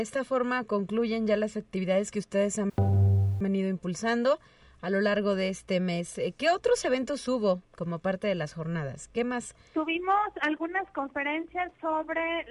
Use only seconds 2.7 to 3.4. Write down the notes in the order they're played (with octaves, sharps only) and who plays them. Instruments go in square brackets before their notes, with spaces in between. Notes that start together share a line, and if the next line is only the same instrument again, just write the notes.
[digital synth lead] G2